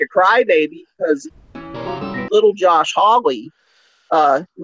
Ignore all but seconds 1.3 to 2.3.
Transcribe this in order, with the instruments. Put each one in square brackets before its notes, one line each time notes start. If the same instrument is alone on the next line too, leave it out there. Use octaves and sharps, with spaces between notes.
[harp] E3 C#4 E4
[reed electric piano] B2 [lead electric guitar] G3 A#4 [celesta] C#5 D5
[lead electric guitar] C3 A#5 [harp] F3 F#3 [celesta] F#4 F5 D6 [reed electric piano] G4
[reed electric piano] F#2 C#4 G5 [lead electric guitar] G3 [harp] E4 E6 [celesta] A4
[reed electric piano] B2 B3 B4 [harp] C4 [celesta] A#6 B6 D7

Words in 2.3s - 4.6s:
little Josh Hawley, uh,